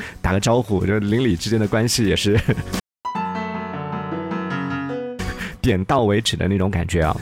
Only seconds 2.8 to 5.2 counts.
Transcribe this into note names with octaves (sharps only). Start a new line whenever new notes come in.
B5
F#2 A5
A3
F#2
D3
F#2
E3
F#2
C#3
C#3
B3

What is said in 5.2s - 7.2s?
点到为止的那种感觉啊。